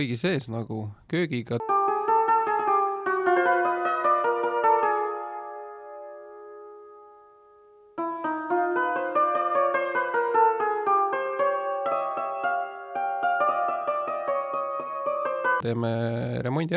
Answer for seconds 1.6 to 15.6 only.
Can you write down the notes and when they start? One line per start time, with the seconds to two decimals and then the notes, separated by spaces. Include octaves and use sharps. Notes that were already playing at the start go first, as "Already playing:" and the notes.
Already playing: A4
1.69 G4
1.88 G#4
2.08 A4
2.28 A4
2.47 G#4
2.59 G#4
2.67 G4
3.06 F#4
3.26 F4
3.36 C5
3.45 B4
3.65 D#5
3.85 D#5
4.04 D5
4.24 A#4
4.43 A#4
4.63 A4
4.83 G#4
7.98 E4
8.24 D#4
8.50 F4
8.76 B4
8.96 C5
9.15 D5
9.35 D5
9.55 C#5
9.74 C5
9.95 B4
10.14 A#4
10.34 A4
10.60 G#4
10.86 G4
11.13 C5
11.39 C#5
11.86 E5
11.91 D#5
12.17 E5
12.43 F5
12.95 G5
13.23 F5
13.40 D5
13.49 D#5
13.68 E5
13.87 D5
14.07 D#5
14.28 C#5
14.53 D#5
14.79 D#5
15.06 D5
15.25 C5
15.44 B4